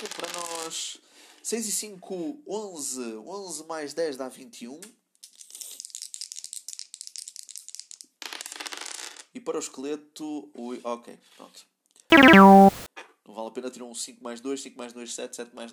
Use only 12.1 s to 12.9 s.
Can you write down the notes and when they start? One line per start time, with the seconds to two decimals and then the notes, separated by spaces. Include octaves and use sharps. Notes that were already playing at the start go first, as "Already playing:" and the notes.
12.12 E4
12.17 C#4
12.23 C4
12.28 E4
12.33 G3